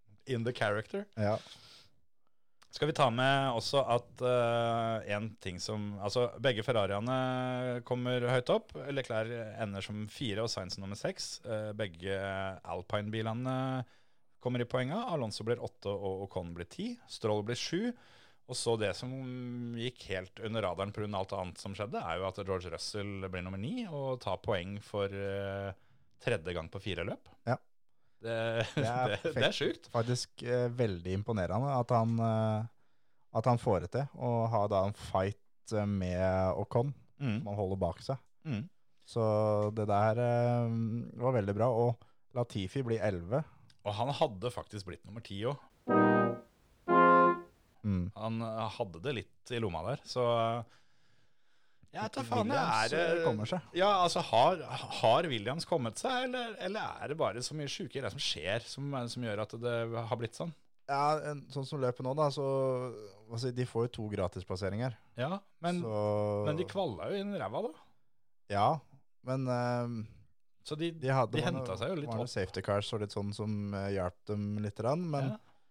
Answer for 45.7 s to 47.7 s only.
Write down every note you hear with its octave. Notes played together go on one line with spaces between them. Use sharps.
A#2 G3 B3 D#4
F3 G#3 C4 F4